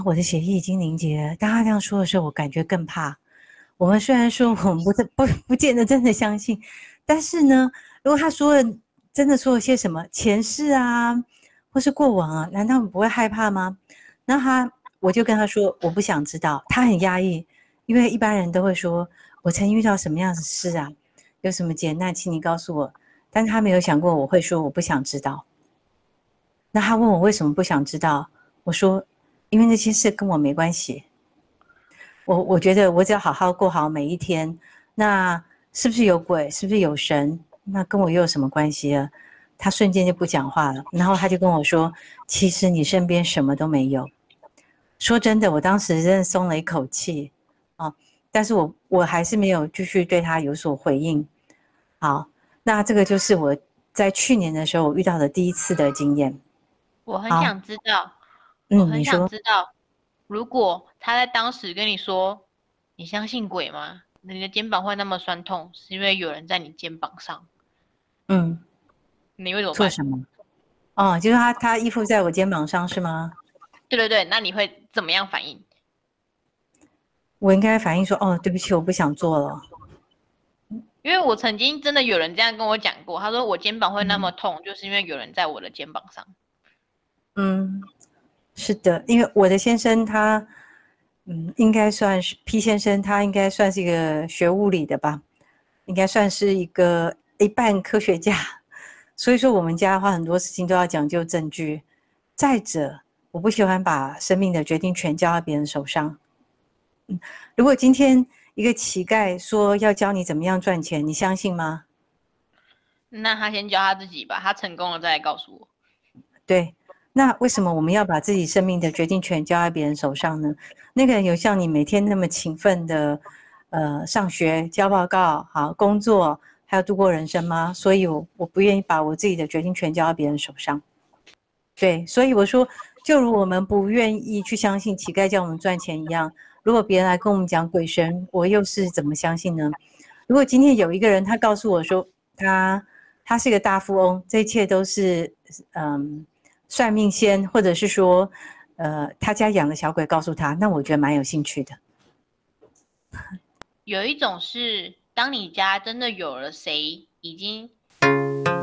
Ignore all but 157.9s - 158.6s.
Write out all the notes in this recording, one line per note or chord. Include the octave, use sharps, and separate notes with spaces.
C#3 F4
F3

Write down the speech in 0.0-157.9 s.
我的血液已经凝结了。当他这样说的时候，我感觉更怕。我们虽然说我们不不不见得真的相信，但是呢，如果他说了真的说了些什么前世啊，或是过往啊，难道你不会害怕吗？那他我就跟他说，我不想知道。他很压抑，因为一般人都会说，我曾遇到什么样的事啊，有什么劫难，请你告诉我。但他没有想过我会说我不想知道。那他问我为什么不想知道？我说，因为那些事跟我没关系。我我觉得我只要好好过好每一天。那是不是有鬼？是不是有神？那跟我又有什么关系啊？他瞬间就不讲话了。然后他就跟我说：“其实你身边什么都没有。”说真的，我当时真的松了一口气啊。但是我我还是没有继续对他有所回应。好，那这个就是我在去年的时候我遇到的第一次的经验。我很想知道。我很想知道，如果他在当时跟你说：“你相信鬼吗？你的肩膀会那么酸痛，是因为有人在你肩膀上。”嗯，你会怎么办？做什么？哦，就是他他依附在我肩膀上是吗？对对对，那你会怎么样反应？我应该反应说：“哦，对不起，我不想做了。”因为我曾经真的有人这样跟我讲过，他说我肩膀会那么痛，嗯、就是因为有人在我的肩膀上。嗯。是的，因为我的先生他，嗯，应该算是 P 先生，他应该算是一个学物理的吧，应该算是一个一半科学家，所以说我们家的话很多事情都要讲究证据。再者，我不喜欢把生命的决定权交到别人手上。嗯，如果今天一个乞丐说要教你怎么样赚钱，你相信吗？那他先教他自己吧，他成功了再来告诉我。对。那为什么我们要把自己生命的决定权交在别人手上呢？那个人有像你每天那么勤奋的，呃，上学、交报告、好工作，还有度过人生吗？所以我，我我不愿意把我自己的决定权交到别人手上。对，所以我说，就如我们不愿意去相信乞丐叫我们赚钱一样，如果别人来跟我们讲鬼神，我又是怎么相信呢？如果今天有一个人他告诉我说他他是一个大富翁，这一切都是嗯。算命仙，或者是说，呃，他家养的小鬼告诉他，那我觉得蛮有兴趣的。有一种是，当你家真的有了谁已经